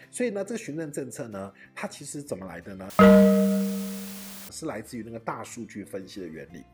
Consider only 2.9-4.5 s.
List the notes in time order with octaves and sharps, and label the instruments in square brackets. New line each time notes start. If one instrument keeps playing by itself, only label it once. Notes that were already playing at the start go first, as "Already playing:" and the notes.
[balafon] G3 A#4 D#5